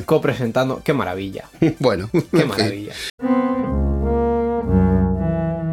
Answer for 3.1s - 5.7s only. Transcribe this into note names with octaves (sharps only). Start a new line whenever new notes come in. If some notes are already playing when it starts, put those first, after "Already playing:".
B3 C4
C#2
A#3
C2 F#2
E3